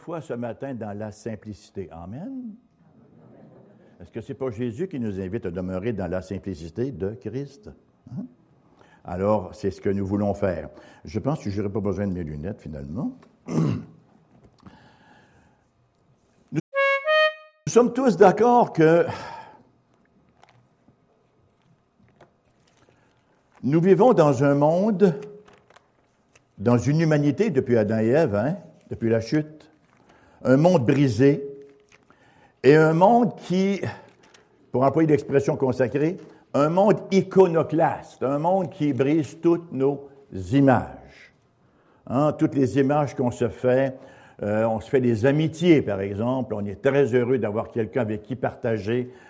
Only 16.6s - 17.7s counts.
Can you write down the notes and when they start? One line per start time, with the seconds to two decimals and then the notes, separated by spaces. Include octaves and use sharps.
16.74 C#5
17.05 D#5